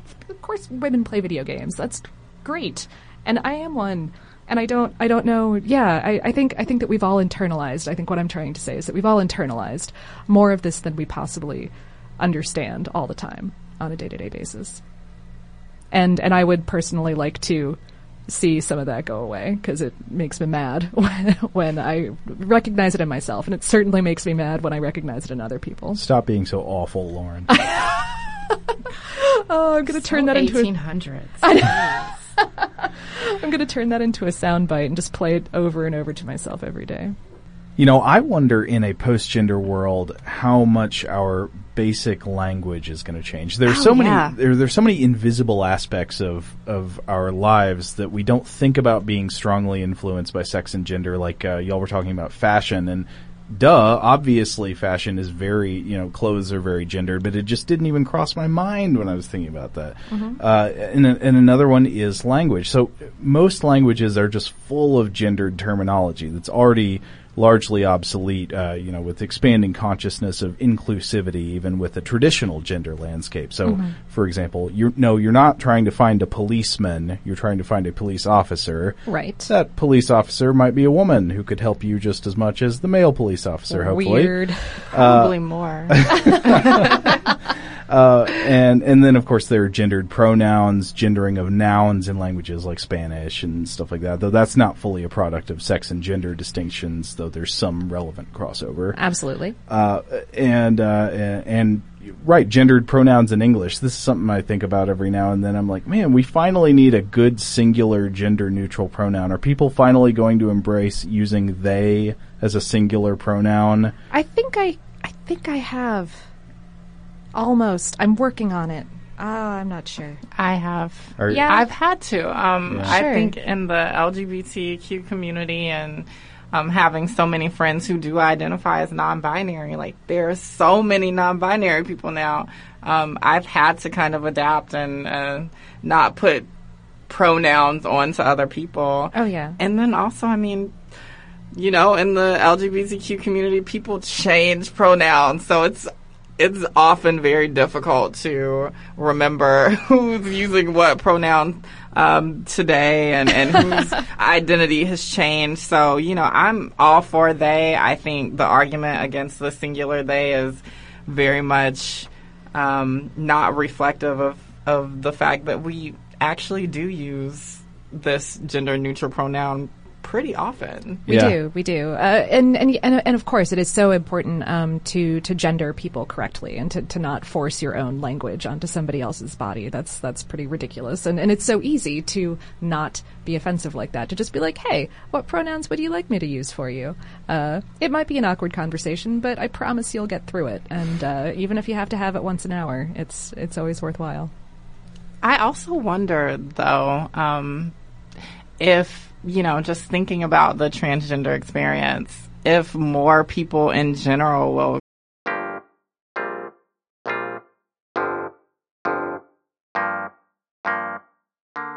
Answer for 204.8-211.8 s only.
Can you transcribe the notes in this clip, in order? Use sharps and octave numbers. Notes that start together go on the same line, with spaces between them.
G1 G2 F3 A#3 G4
A#1 A#2 G3 C4 F4
A#1 A#2 G3 C4 F4
G1 F2 D3 F3
G1 F2 D3 F3
G2 F3 A#3
G2 F3 A#3
D3 A#3